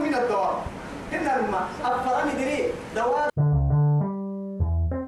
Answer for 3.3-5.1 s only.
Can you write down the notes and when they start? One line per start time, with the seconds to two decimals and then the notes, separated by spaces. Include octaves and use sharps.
3.37 D3
3.52 C#2
3.70 D3
4.01 G3
4.60 E2
4.91 C4